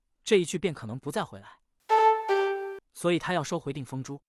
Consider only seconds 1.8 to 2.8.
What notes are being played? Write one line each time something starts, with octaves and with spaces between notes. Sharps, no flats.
A4
G4